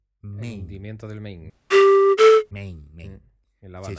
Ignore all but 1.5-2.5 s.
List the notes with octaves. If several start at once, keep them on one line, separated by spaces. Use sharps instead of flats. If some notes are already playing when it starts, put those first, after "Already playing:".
G4
A4